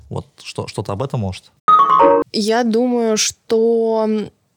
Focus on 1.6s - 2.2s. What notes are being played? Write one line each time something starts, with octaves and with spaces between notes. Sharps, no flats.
D#6
C#6
C6
D4 F4 A#4 C#5 A#5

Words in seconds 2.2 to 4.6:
Я думаю, что